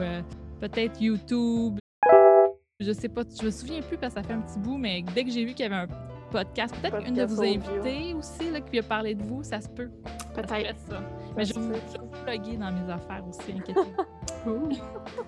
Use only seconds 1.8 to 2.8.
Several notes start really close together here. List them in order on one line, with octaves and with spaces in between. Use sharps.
G#5 B4 E5 G4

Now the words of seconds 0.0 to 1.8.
ou euh, peut-être YouTube.